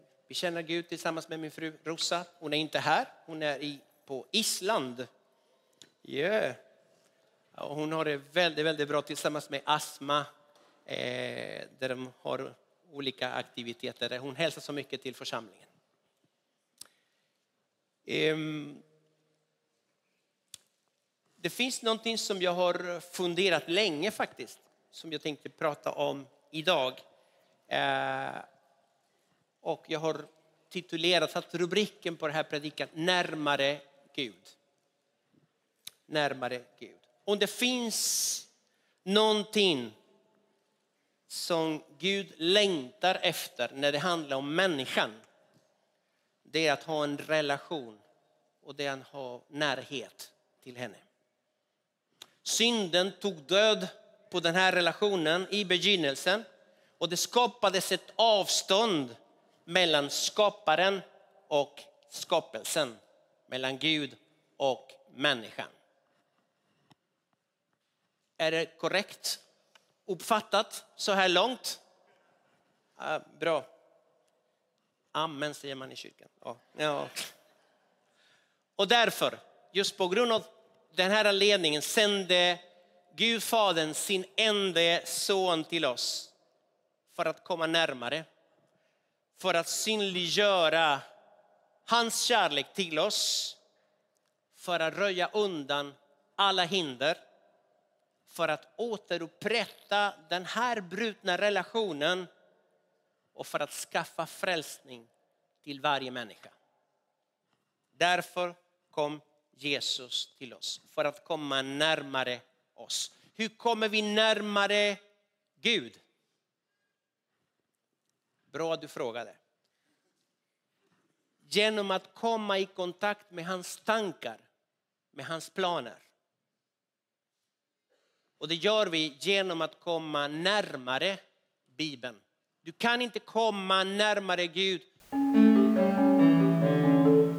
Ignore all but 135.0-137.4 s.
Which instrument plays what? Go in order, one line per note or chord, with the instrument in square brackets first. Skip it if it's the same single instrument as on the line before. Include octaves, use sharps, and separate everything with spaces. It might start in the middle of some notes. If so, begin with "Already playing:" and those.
[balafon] C#4
[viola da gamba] A3 [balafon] C#4
[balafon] G4
[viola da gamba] G3 [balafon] C#5
[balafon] C#4
[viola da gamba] E3 [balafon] C#4
[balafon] G4
[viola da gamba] D3 [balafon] C#5
[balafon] C#4
A4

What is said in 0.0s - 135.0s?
vi känner Gud tillsammans med min fru Rosa. Hon är inte här, hon är i, på Island. Yeah. Hon har det väldigt, väldigt bra tillsammans med Asma eh, där de har olika aktiviteter. där Hon hälsar så mycket till församlingen. Ehm, det finns någonting som jag har funderat länge faktiskt, som jag tänkte prata om idag. Eh, och jag har titulerat, satt rubriken på den här predikan, Närmare Gud. Närmare Gud. Om det finns någonting som Gud längtar efter när det handlar om människan, det är att ha en relation och det är att ha närhet till henne. Synden tog död på den här relationen i begynnelsen och det skapades ett avstånd mellan skaparen och skapelsen, mellan Gud och människan. Är det korrekt uppfattat så här långt? Ja, bra. Amen säger man i kyrkan. Ja. ja. Och därför, just på grund av den här anledningen sände Gud Fadern sin enda son till oss för att komma närmare. För att synliggöra hans kärlek till oss. För att röja undan alla hinder för att återupprätta den här brutna relationen och för att skaffa frälsning till varje människa. Därför kom Jesus till oss, för att komma närmare oss. Hur kommer vi närmare Gud? Bra att du frågade. Genom att komma i kontakt med hans tankar, med hans planer. Och det gör vi genom att komma närmare Bibeln. Du kan inte komma närmare Gud